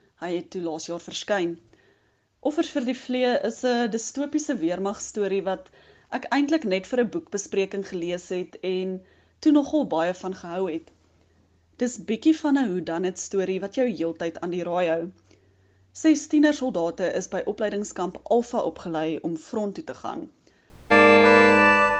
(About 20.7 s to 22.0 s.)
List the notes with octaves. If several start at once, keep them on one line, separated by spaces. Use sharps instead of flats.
G#2 A#3 D5 A5
B4 D5 A5